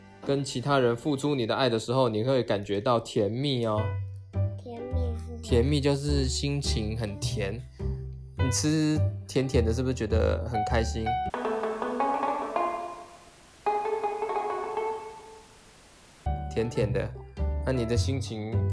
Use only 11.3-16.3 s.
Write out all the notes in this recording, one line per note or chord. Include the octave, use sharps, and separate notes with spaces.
B3
A3
A3
B3
C#4
D4
C#4
D4
A3
F4
G#4
A4
G#4
A4
F#4
G#4
F#4
A4
A4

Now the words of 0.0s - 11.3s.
跟其他人付出你的爱的时候，你会感觉到甜蜜哦。甜蜜是？甜蜜就是心情很甜。你吃甜甜的，是不是觉得很开心？